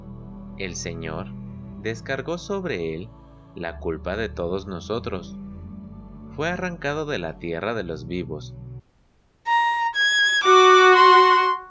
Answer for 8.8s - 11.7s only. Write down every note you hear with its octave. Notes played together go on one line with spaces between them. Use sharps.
A#5
G#6
F#4 D6
C6